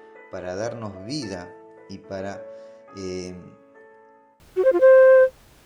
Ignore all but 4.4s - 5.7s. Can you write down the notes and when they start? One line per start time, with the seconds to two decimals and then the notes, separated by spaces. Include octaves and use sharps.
4.56 F#4
4.65 C5
4.73 F4
4.81 C5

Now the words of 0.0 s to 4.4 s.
para darnos vida y para eh,